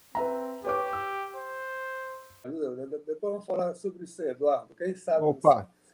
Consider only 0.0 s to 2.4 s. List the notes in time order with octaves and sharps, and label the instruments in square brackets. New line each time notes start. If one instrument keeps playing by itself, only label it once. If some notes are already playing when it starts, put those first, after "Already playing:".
[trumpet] C4 [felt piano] B4 E5 A#5
[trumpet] G4 [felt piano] B4 C#5 D6
[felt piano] E6
[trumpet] C5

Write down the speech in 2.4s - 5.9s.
Viu? Depois vamos falar sobre isso, Eduardo. Quem sabe Opa.